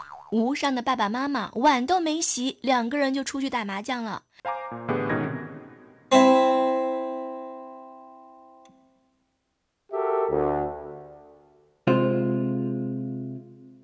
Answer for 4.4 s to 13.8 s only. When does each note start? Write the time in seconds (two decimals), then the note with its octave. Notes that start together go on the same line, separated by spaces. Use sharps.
4.45 C5 F5 G#5 A#5 D6
4.71 A#2
4.88 A2 D3 E3 B3 G4 G#4
5.09 G#2 B2 D#3 C#4 G#6 A#6
5.26 C3
6.12 C4 E4
9.92 F#4 G4 A4 A#4 E5
10.30 D2
11.87 C3 G#3 F4 C5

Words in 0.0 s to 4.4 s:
无伤的爸爸妈妈碗都没洗，两个人就出去打麻将了。